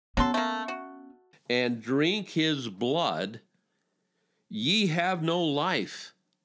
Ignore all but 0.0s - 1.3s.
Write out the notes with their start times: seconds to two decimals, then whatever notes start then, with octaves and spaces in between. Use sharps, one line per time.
0.17 F#3 B3 C#4 A4 C6
0.34 A3 A#3
0.68 F#4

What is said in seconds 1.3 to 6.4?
and drink his blood, ye have no life